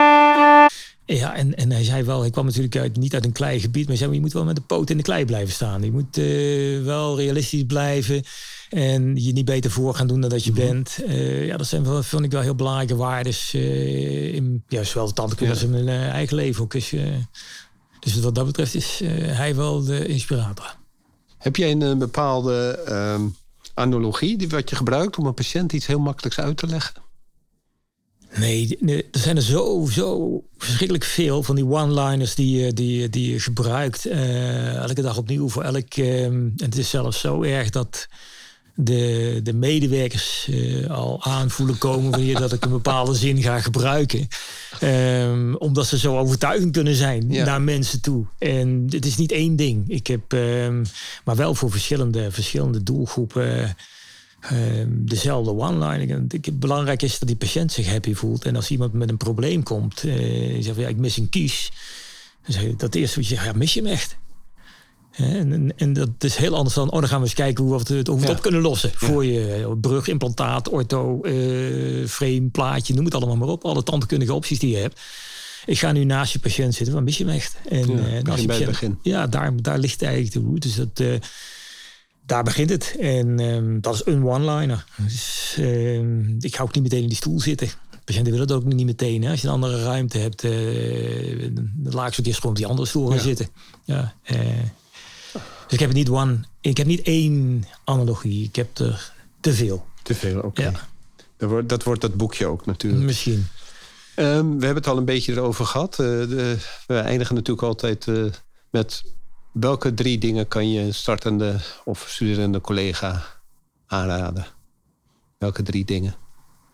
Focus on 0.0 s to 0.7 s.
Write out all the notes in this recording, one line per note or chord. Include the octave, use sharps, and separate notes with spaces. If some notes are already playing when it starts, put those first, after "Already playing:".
Already playing: D4
D4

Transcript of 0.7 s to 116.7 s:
Ja, en, en hij zei wel, hij kwam natuurlijk uit, niet uit een klei gebied, maar zei, maar je moet wel met de poot in de klei blijven staan. Je moet eh, wel realistisch blijven en je niet beter voor gaan doen dan dat je bent. Eh, ja, dat zijn wel, vond ik wel heel belangrijke waarden eh, in ja, zowel de Ja. als in mijn eigen leven ook. Dus, dus wat dat betreft is hij wel de inspirator. Heb jij een, eh, bepaalde ehm, analogie die wat je gebruikt om een patiënt iets heel makkelijks uit te leggen? Nee, nee, er zijn er zo, zo verschrikkelijk veel van die one-liners die, je- die, je- die je gebruikt. eh, elke dag opnieuw voor elk. en het is zelfs zo erg dat de, de medewerkers eh, al aanvoelen komen wanneer dat ik een bepaalde zin ga gebruiken. Ehm, omdat ze zo overtuigend kunnen zijn Ja. naar mensen toe. En het is niet één ding. Ik heb, ehm, maar wel voor verschillende, verschillende doelgroepen. Ehm, dezelfde one-line. Het belangrijk is dat die patiënt zich happy voelt. En als iemand met een probleem komt, uh, zegt van, ja, ik mis een kies. Dan zeg je, dat eerste wat je zegt, ja, mis je hem echt? En, en, en, dat is heel anders dan, oh, dan gaan we eens kijken hoe we het, hoe we het op kunnen lossen. Voor je brug, implantaat, ortho, uh, frame, plaatje, noem het allemaal maar op. Alle tandkundige opties die je hebt. Ik ga nu naast je patiënt zitten, wat mis je hem echt? En, ja, uh, als je patiënt, begin. Ja, daar, daar ligt eigenlijk de route. Dus dat, daar begint het. En um, dat is een one-liner. Dus, uh, ik ga ook niet meteen in die stoel zitten. Patiënten willen het ook niet meteen. Hè? Als je een andere ruimte hebt, dan laat ik zo eerst gewoon op die andere stoel gaan ja. zitten. Ja, dus ik heb niet one, ik heb niet één analogie. Ik heb er te veel. Te veel, oké. Okay. Ja. Dat, wordt, dat wordt dat boekje ook natuurlijk. Misschien. Um, we hebben het al een beetje erover gehad. Uh, de, we eindigen natuurlijk altijd uh, met welke drie dingen kan je een startende of studerende collega aanraden? Welke drie dingen?